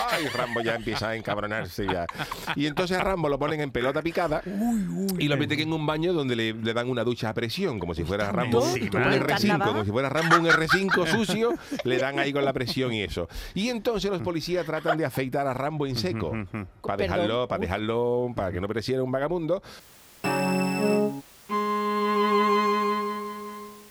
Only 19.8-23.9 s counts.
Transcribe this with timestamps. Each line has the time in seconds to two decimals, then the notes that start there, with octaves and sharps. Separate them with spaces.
20.24 C#3 F#3 D#4 D5 E7
20.79 G#3
21.49 G#3 C6